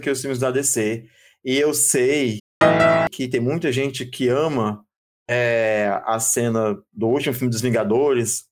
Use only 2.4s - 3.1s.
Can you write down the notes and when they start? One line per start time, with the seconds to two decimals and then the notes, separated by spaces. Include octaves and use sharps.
2.61 B1 A2 E3 D#5
2.80 E5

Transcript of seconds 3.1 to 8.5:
que tem muita gente que ama é, a cena do último filme dos Vingadores,